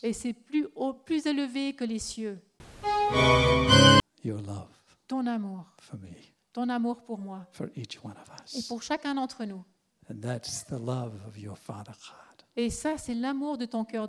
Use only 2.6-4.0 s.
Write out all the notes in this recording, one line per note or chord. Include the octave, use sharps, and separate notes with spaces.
G#4
D2 C3 B4 D#5 C#6 D6
G#2 C#3 C5 C6 F#6 G6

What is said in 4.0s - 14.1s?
Your love Ton amour, for me, ton amour pour moi for each one of et us. pour chacun d'entre nous. And that's the love of your father heart, Et ça, c'est l'amour de ton cœur